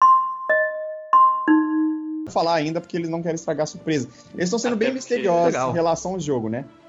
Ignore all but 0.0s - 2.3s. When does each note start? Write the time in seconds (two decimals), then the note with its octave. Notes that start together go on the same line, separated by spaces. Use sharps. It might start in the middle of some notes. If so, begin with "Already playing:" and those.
0.02 C6
0.50 D#5
1.13 C6
1.48 D#4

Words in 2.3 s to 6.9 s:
vão falar ainda porque eles não querem estragar a surpresa. Eles estão sendo Até bem misteriosos Legal. em relação ao jogo, né?